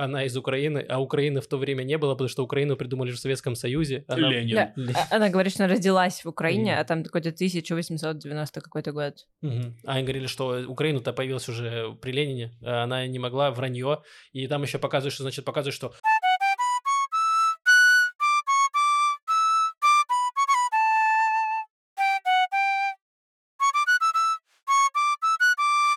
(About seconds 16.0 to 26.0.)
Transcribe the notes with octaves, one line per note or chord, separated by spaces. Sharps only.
A5
F#5
G5
B5
C#6
E6
F#6
D6
C#6
D6
E6
D6
B5
C#6
C#6
B5
A5
G5
F#5
G5
C#6
D6
F#6
E6
E6
C#6
D6
E6
F#6
D6